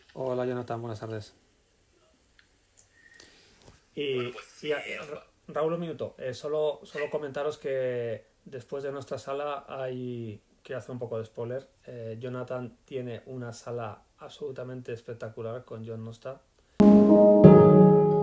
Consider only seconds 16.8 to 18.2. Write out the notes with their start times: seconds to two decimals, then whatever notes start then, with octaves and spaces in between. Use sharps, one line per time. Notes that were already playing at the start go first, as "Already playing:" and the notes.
Already playing: G#3 A#3 C#4 E4
17.09 D#4
17.44 D#3 F#3 G#4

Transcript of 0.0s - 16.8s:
Hola Jonathan, buenas tardes. Y, Bueno, pues, y, eh, Ra- Raúl, un minuto. Eh, solo, solo comentaros que después de nuestra sala hay, quiero hacer un poco de spoiler, eh, Jonathan tiene una sala absolutamente espectacular con John Nosta